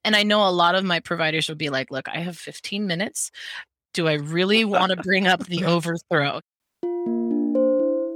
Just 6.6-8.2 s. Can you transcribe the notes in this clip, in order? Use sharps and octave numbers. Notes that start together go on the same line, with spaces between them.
F4
A#3
D4
C5
E4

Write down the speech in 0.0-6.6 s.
And I know a lot of my providers would be like, look, I have 15 minutes. Do I really want to bring up the overthrow?